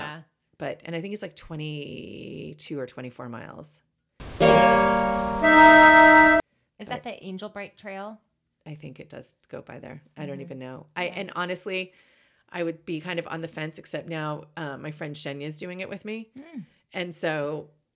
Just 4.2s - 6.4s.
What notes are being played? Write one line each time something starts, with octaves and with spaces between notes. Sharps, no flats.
G3 A#3 C#5
D#4 E5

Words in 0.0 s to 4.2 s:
about. But and I think it's like 22 or 24 miles.